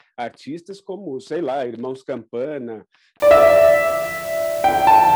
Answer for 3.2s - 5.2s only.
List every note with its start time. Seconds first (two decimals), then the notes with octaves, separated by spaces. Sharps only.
3.22 D5
3.31 E5
4.64 G5
4.87 A5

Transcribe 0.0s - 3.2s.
artistas como, sei lá, Irmãos Campana,